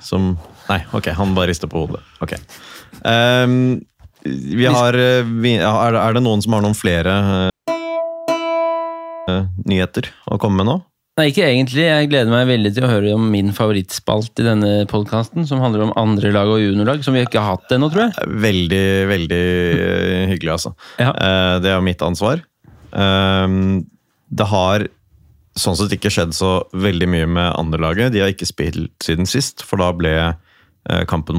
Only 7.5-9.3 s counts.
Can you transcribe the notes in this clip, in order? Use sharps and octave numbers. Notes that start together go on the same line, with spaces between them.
E4
E4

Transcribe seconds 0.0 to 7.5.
som Nei, ok, han bare rister på hodet. Ok. Um, vi har, er, det- noen som har noen flere